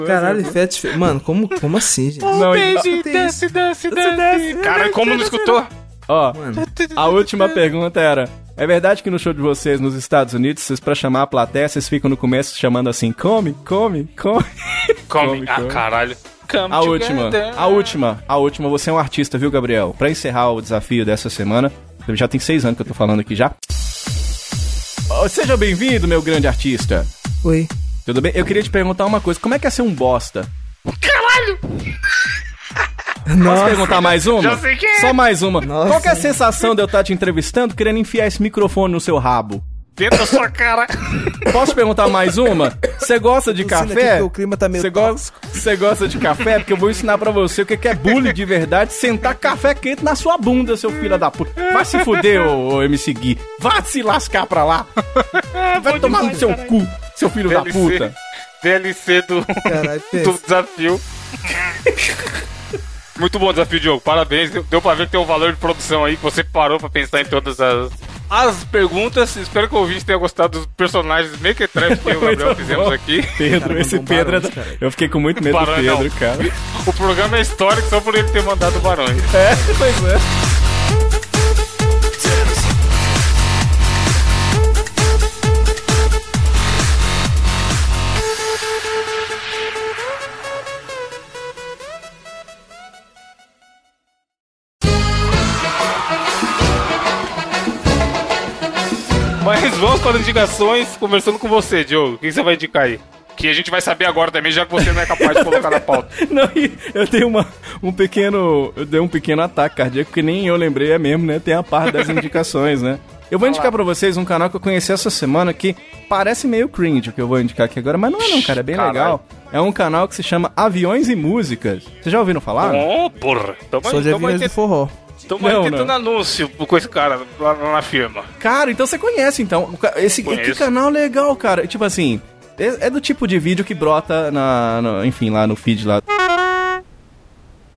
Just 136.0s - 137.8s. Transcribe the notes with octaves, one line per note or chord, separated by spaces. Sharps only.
G#4
F#4
F4
F#4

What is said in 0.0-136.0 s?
Caralho, acertou. Fat Fe- Mano, como, como assim, gente? Não, e- Baby, desce, desce, desce. Cara, como não escutou? ó, Mano, a última pergunta era: É verdade que no show de vocês nos Estados Unidos, vocês pra chamar a plateia, vocês ficam no começo chamando assim, come, come, come. Come. Come, Ah, come. caralho. Come A última, together. a última, a última. Você é um artista, viu, Gabriel? Pra encerrar o desafio dessa semana, já tem seis anos que eu tô falando aqui já. Oh, seja bem-vindo, meu grande artista. oi. Tudo bem? Eu queria te perguntar uma coisa. Como é que é ser um bosta? Posso Nossa, perguntar mais uma? Já sei quem é. Só mais uma. Nossa. Qual que é a sensação de eu estar te entrevistando querendo enfiar esse microfone no seu rabo? Dentro da sua cara. Posso perguntar mais uma? Você gosta de café? o clima tá meio Você gosta, gosta de café? Porque eu vou ensinar pra você o que que é bullying de verdade. Sentar café quente na sua bunda, seu filho da puta. Vai se fuder, ô, ô MC Gui. Vai se lascar pra lá. Vai tomar no seu cu, seu filho da DLC. puta. DLC do, Caralho, do desafio. Muito bom desafio, Diogo. Parabéns. Deu- pra ver que tem um valor de produção aí. que Você parou pra pensar em todas as, as perguntas. Espero que o ouvinte tenha gostado dos personagens mequetrefes que eu e o Gabriel fizemos aqui. Pedro, Cara, esse Pedro. é barões, da- cara. Eu fiquei com muito medo do Pedro, não. cara. O programa é histórico só por ele ter mandado barões. É, pois é. Para indicações, conversando com você, Diogo. O que você vai indicar aí? Que a gente vai saber agora também, já que você não é capaz de colocar na pauta. Não, e eu dei uma, um pequeno. Eu dei um pequeno ataque cardíaco, que nem eu lembrei, é mesmo, né? Tem a parte das indicações, né? Eu vou indicar pra vocês um canal que eu conheci essa semana que parece meio cringe o que eu vou indicar aqui agora, mas não é não, cara, é bem Caralho. legal. É um canal que se chama Aviões e Músicas. Vocês já ouviram falar? Oh, porra. Tamo, Sou de tamo, aviões do forró. Não, tentando anúncio com esse cara lá, na firma. Cara, então você conhece, então. Esse que canal legal, cara. Tipo assim, é, é do tipo de vídeo que brota na, no- enfim, lá no feed lá